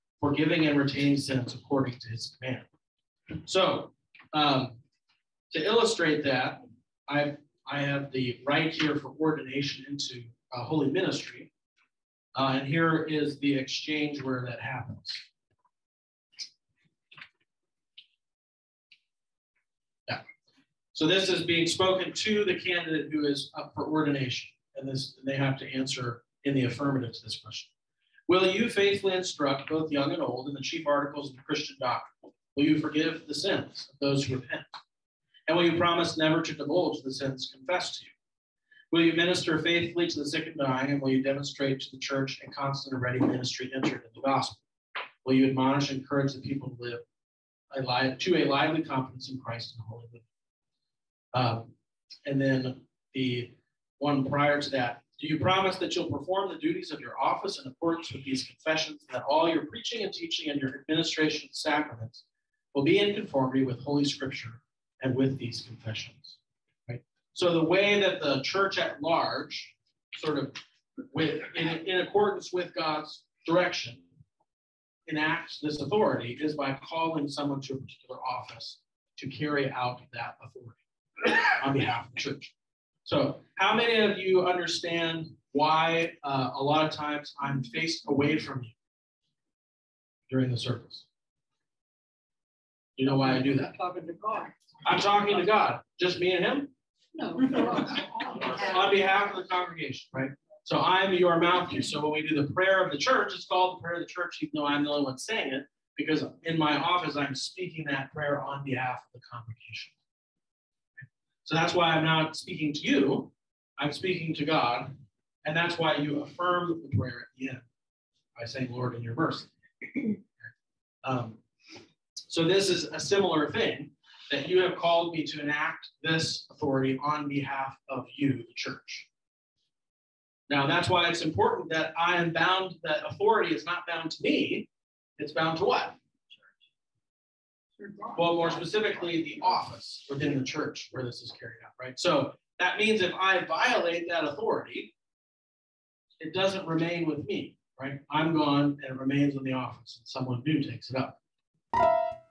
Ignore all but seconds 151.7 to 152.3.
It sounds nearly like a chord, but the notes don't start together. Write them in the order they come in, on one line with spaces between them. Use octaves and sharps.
A#5 B5 F5 E5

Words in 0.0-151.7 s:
forgiving and retaining sins according to his command. So, um, to illustrate that, I I have the rite here for ordination into a holy ministry. Uh, and here is the exchange where that happens. Yeah. So this is being spoken to the candidate who is up for ordination. And this and they have to answer in the affirmative to this question. Will you faithfully instruct both young and old in the chief articles of the Christian doctrine? Will you forgive the sins of those who repent? And will you promise never to divulge the sins confessed to you? Will you minister faithfully to the sick and dying? And will you demonstrate to the church a constant and ready ministry entered in the gospel? Will you admonish and encourage the people to live a to a lively confidence in Christ and the holy living? Um, and then the one prior to that, do you promise that you'll perform the duties of your office in accordance with these confessions, and that all your preaching and teaching and your administration of sacraments will be in conformity with Holy Scripture and with these confessions. Right? So the way that the church at large, sort of with in, in accordance with God's direction, enacts this authority is by calling someone to a particular office to carry out that authority on behalf of the church. So, how many of you understand why uh, a lot of times I'm faced away from you during the service? You know why I do that? Talking to God. I'm talking to God, just me and him No. on behalf of the congregation, right? So I'm your mouthpiece. So when we do the prayer of the church, it's called the prayer of the church, even though I'm the only one saying it, because in my office, I'm speaking that prayer on behalf of the congregation. So that's why I'm not speaking to you, I'm speaking to God. And that's why you affirm the prayer at the end by saying, Lord, in your mercy. Um, so this is a similar thing that you have called me to enact this authority on behalf of you, the church. Now, that's why it's important that I am bound, that authority is not bound to me, it's bound to what? Well, more specifically, the office within the church where this is carried out, right? So that means if I violate that authority, it doesn't remain with me, right? I'm gone and it remains in the office, and someone new takes it up.